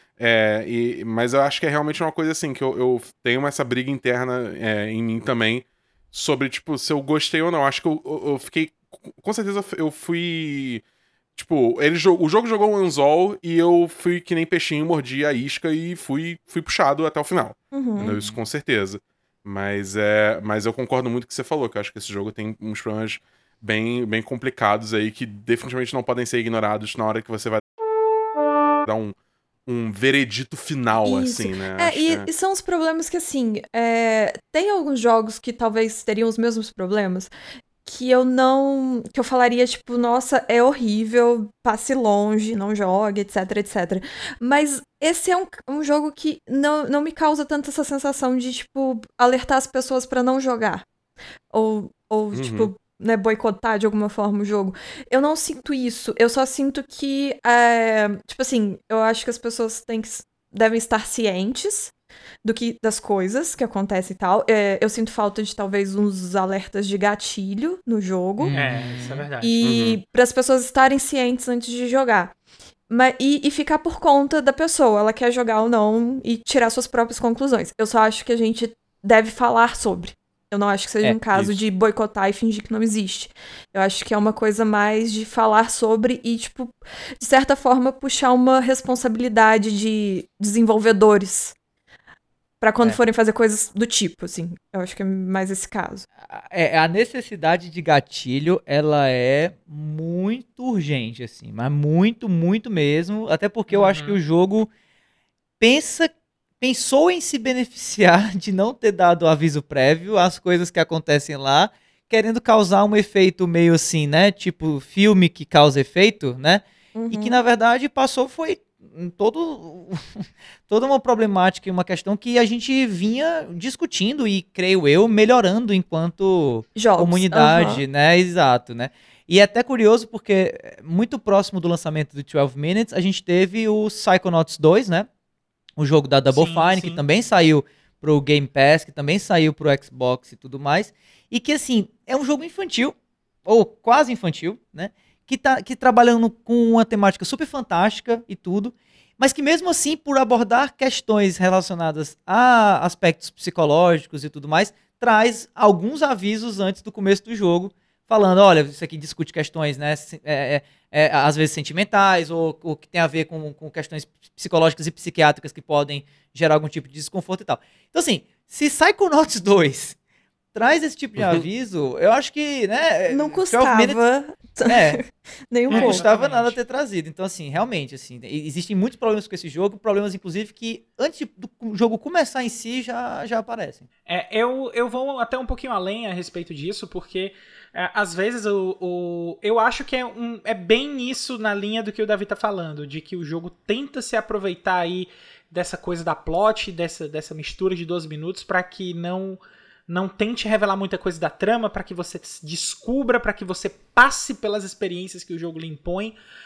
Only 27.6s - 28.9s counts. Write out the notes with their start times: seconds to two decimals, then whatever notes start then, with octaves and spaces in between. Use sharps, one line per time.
27.80 A4
28.36 D4